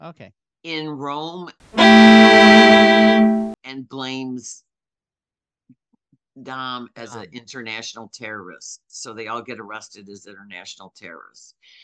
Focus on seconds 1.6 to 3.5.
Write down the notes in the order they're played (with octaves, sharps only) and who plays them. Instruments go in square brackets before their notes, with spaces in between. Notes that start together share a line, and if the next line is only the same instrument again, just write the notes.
[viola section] A3 [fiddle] E4 G4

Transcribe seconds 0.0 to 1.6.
Okay. in Rome